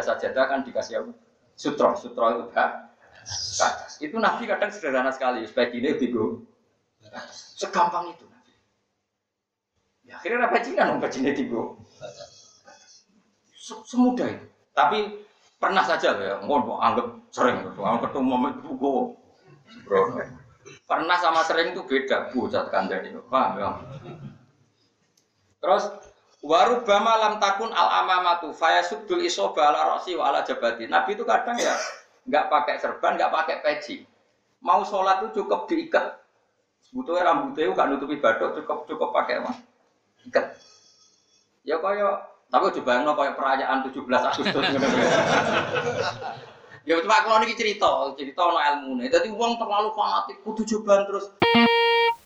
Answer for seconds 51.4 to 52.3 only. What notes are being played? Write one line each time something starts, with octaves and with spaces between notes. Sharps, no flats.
A#4
A#3
A#4